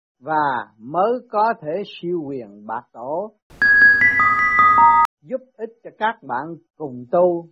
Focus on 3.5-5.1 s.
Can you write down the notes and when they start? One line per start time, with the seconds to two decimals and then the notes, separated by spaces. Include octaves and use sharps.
3.62 G#6
3.82 G#6
4.01 B6
4.20 D#6
4.39 B6
4.59 D#6
4.78 A#5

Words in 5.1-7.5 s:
giúp ích cho các bạn cùng tu.